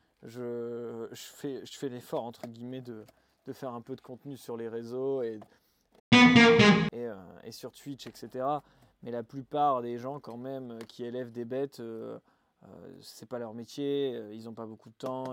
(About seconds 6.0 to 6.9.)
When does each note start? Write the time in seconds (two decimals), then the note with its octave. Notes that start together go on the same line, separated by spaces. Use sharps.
6.13 B3
6.36 A#3
6.59 G#3